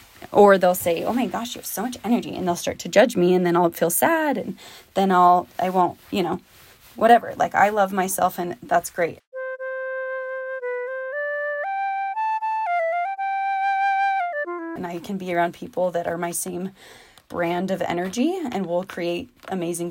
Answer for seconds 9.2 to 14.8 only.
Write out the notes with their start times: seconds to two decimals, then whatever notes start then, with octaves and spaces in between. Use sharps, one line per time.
9.34 C5
9.59 C5
10.61 B4
10.88 C5
11.13 D5
11.64 G5
12.15 A5
12.41 A5
12.66 F5
12.79 E5
12.93 F5
13.05 G5
13.18 G5
14.20 F5
14.33 D5
14.46 F4
14.59 E4